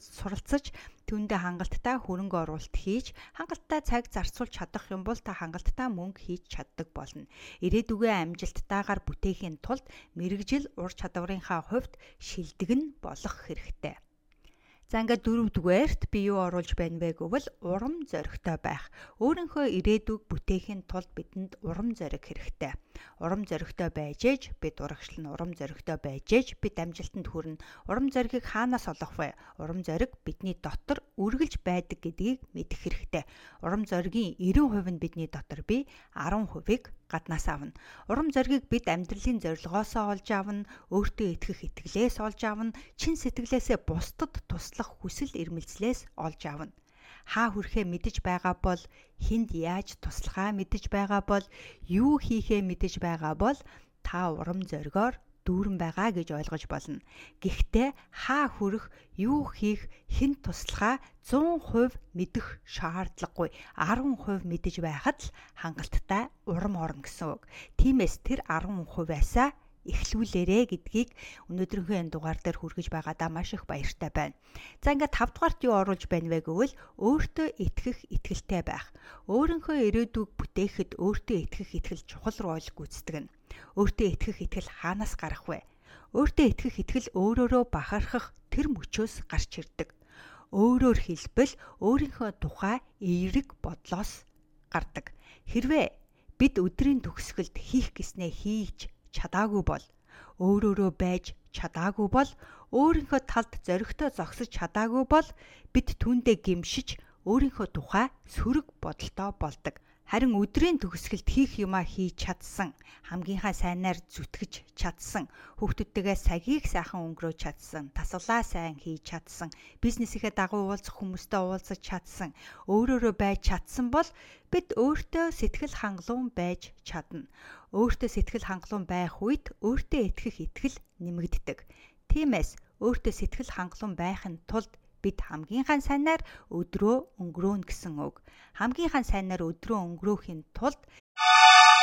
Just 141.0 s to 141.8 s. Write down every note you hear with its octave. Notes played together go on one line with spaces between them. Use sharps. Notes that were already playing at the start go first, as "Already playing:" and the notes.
F#5 A5 D6 D#6